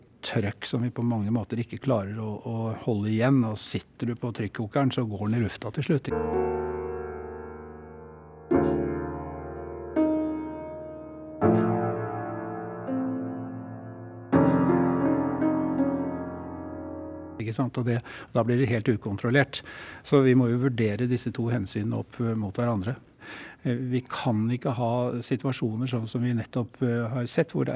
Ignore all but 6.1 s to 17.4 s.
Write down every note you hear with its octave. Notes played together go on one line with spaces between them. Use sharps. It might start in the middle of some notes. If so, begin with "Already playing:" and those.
Already playing: D#2 A3 A#3 A4
F#4
D#2 C#3 A3 F4
D#4
A#1 A2 F3 A3
C4
F1 F2 D#3 C#4
F4
C#4
D#4
D#4
C#4